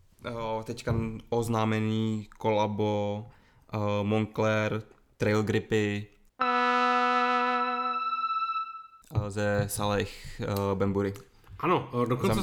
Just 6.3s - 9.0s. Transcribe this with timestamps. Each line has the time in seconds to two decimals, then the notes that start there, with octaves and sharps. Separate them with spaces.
6.41 B3 E6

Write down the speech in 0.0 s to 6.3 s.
o, teďka oznámený kolabo uh, Moncler Trail Gripy